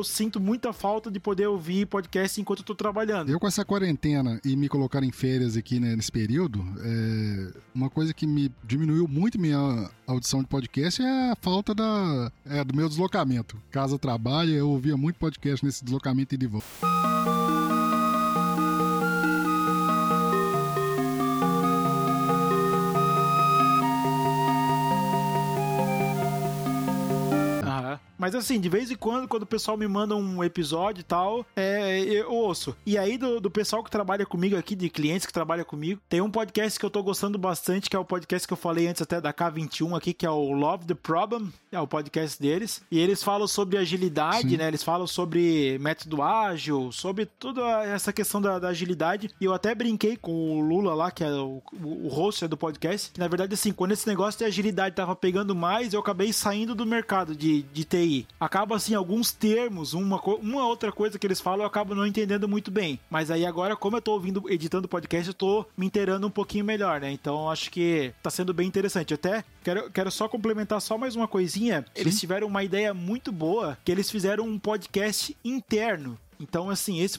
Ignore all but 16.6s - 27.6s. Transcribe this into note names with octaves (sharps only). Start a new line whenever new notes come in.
F3 D#6
A#3
F3 D6
D#4
A#3 D#6
A#3
A#3
F3
D#4 D#6
F3
F3 F6
D#4
D#4 D#6
F3
A#3
F3
G4
D3
G4
C4
C4 D6
F3
C4 D#6
D3
C4
F3
G4
F3
D3 D#6
D3
D3
C4
C4 A#5
D3
D3
C4
D3
G3
D3
D3
D3 G#5
G3
G5
D3
F5
D3
D3
C4
G3
D3
D4 D5